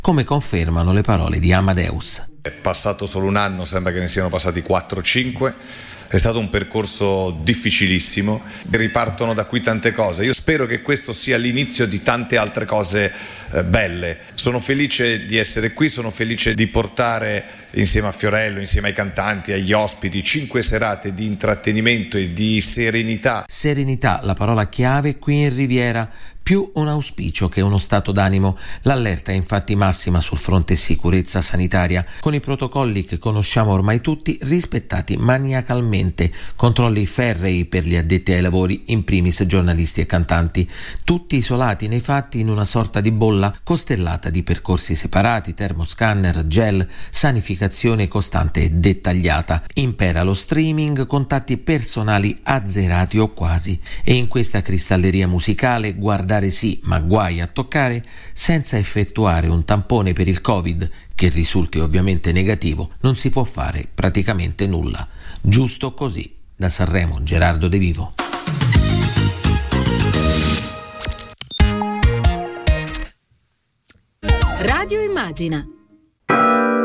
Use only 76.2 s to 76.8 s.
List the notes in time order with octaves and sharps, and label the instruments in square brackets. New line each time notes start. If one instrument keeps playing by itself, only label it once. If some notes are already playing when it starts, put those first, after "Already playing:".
[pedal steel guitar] A#3 D4 G4 B4 E5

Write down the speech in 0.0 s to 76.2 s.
come confermano le parole di Amadeus. È passato solo un anno, sembra che ne siano passati 4-5 è stato un percorso difficilissimo, ripartono da qui tante cose. Io spero che questo sia l'inizio di tante altre cose eh, belle. Sono felice di essere qui, sono felice di portare insieme a Fiorello, insieme ai cantanti, agli ospiti, cinque serate di intrattenimento e di serenità. Serenità, la parola chiave qui in Riviera, più un auspicio che uno stato d'animo. L'allerta è infatti massima sul fronte sicurezza sanitaria, con i protocolli che conosciamo ormai tutti rispettati maniacalmente, controlli ferrei per gli addetti ai lavori, in primis giornalisti e cantanti, tutti isolati nei fatti in una sorta di bolla costellata di percorsi separati, termoscanner, gel, sanificazione costante e dettagliata. Impera lo streaming, contatti personali azzerati o quasi, e in questa cristalleria musicale guarda guardare sì, ma guai a toccare, senza effettuare un tampone per il Covid, che risulti ovviamente negativo, non si può fare praticamente nulla. Giusto così. Da Sanremo, Gerardo De Vivo. Radio Immagina.